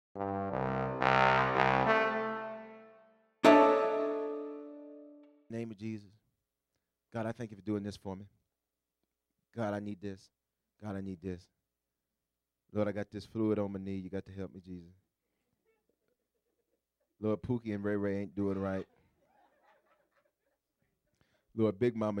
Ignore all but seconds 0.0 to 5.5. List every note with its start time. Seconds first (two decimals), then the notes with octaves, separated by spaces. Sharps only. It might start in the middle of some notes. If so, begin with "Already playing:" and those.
0.16 G2
0.52 C2
1.01 C2
1.55 C2
1.86 A3
3.45 D4 A4 C#5 D#5 E5 A5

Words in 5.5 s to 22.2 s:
the name of Jesus, God, I thank you for doing this for me. God, I need this. God, I need this. Lord, I got this fluid on my knee. You got to help me, Jesus. Lord, Pookie and Ray Ray ain't doing right. Lord, Big Mama